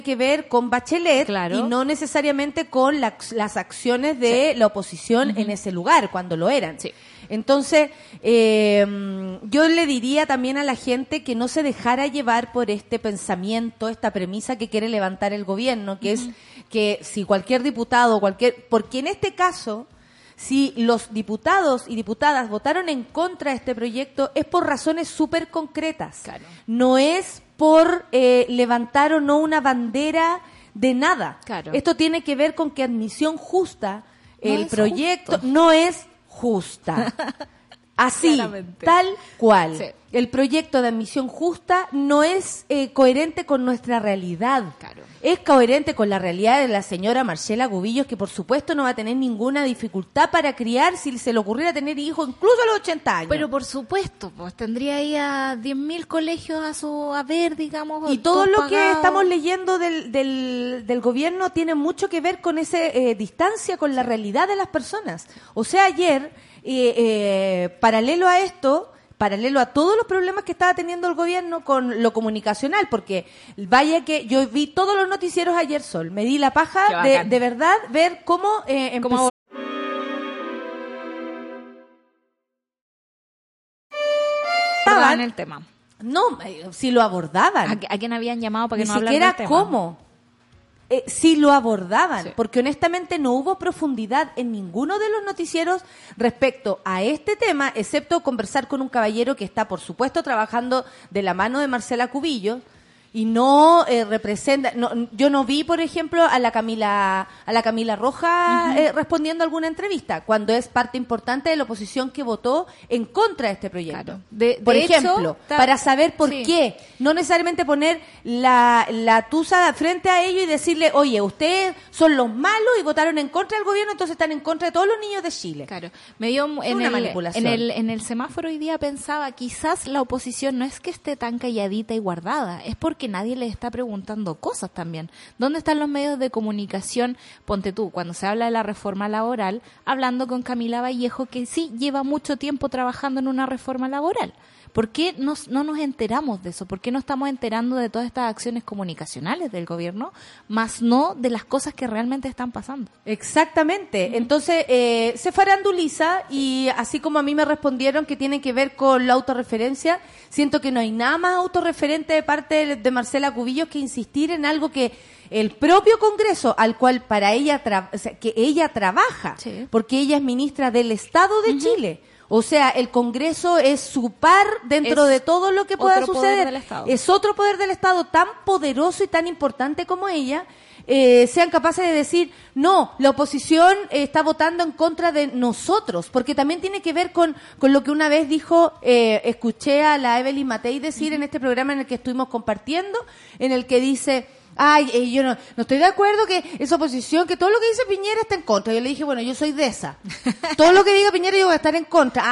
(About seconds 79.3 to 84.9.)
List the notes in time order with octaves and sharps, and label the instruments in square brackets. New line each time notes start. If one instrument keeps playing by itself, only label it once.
[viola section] A#3 C4 D4 G4 C#5 D#5
B3 E4 G4 C5
[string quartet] D5
F5